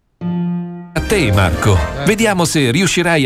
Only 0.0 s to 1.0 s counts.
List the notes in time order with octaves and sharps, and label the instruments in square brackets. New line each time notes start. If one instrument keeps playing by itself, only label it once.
[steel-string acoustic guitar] F3